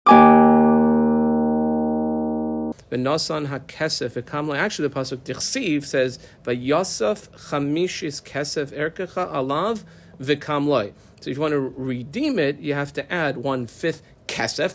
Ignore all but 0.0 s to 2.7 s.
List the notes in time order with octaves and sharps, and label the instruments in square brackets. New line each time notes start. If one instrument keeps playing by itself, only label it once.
[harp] D#2 G#5 D6